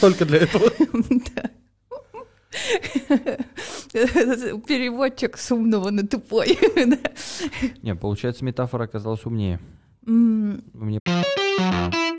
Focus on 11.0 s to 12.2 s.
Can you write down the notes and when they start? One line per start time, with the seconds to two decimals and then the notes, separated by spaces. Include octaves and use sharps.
11.07 F3
11.23 C#5
11.37 G4
11.58 F#3
11.72 F2
11.93 E4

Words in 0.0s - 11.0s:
только для этого. Да. Переводчик с умного на тупой. Не, получается, метафора оказалась умнее. Мне